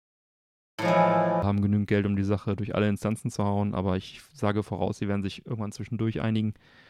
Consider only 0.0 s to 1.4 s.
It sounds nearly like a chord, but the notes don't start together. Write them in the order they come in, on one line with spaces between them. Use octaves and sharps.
A2 F3 G#3 E3